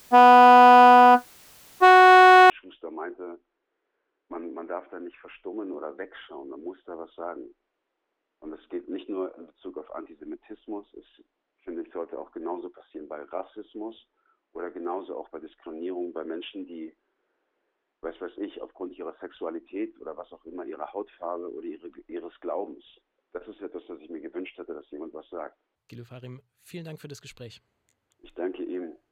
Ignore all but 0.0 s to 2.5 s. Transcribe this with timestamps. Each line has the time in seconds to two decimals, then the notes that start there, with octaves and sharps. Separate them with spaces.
0.13 B3
1.82 F#4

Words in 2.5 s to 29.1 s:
Schuster meinte man, man darf da nicht verstummen oder wegschauen, man muss da was sagen. Und es geht nicht nur in Bezug auf Antisemitismus, es finde ich sollte auch genauso passieren bei Rassismus oder genauso auch bei Diskriminierung bei Menschen, die, weiß weiß ich, aufgrund ihrer Sexualität oder was auch immer, ihrer Hautfarbe oder ihre, ihres Glaubens. Das ist etwas, was ich mir gewünscht hätte, dass jemand was sagt. Gilo Farim, vielen Dank für das Gespräch. Ich danke ihm.